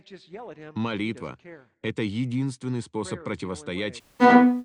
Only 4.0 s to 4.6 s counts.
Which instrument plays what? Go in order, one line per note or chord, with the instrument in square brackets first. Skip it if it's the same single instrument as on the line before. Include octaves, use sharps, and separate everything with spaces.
[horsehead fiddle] B3